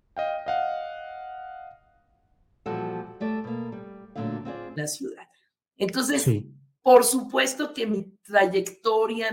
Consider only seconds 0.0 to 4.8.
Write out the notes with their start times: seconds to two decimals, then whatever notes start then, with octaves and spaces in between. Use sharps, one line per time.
0.17 D#5 F5 G5
0.46 D#5 F5 F#5
2.66 A#2 E3 F3 G3 F#4 A4
3.20 G3 A3 A4 D5
3.44 B2 A#3
3.72 G3
4.15 A#2 D3 E3 F#3 A3 F5
4.45 C4 F4 G#4 D5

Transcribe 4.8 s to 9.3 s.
la ciudad. Entonces, por supuesto que mi trayectoria,